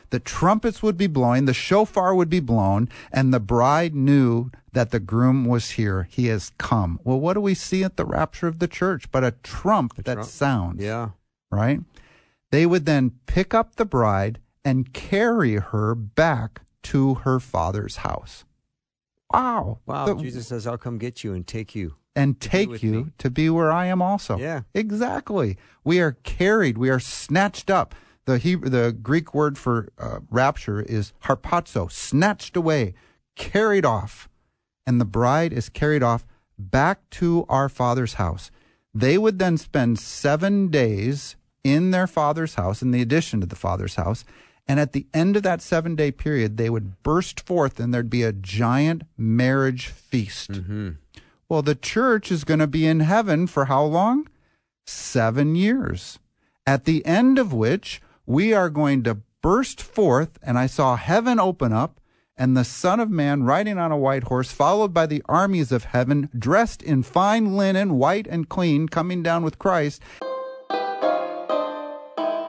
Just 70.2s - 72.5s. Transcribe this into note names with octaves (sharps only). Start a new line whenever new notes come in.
C5
G4 B4
F3 D#4 C#5 F5
D4 C5 D#5
D#3 G#3 E4